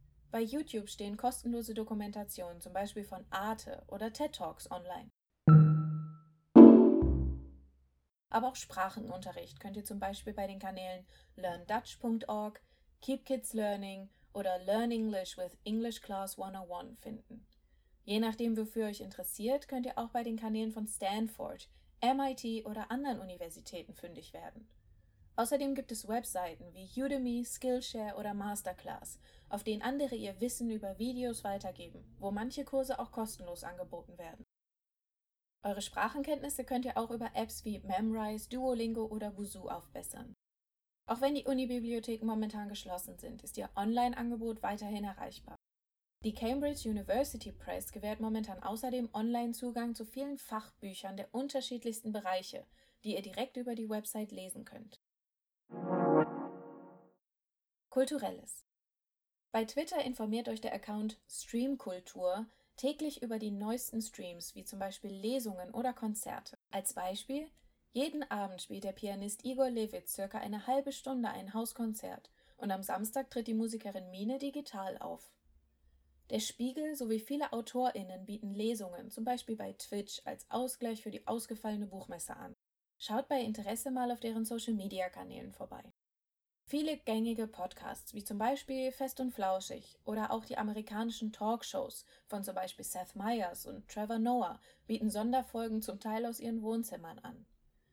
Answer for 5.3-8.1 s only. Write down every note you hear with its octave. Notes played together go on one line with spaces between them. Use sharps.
D#3 E6
A#3 C#4 D4 E4 F#4 G#4
C2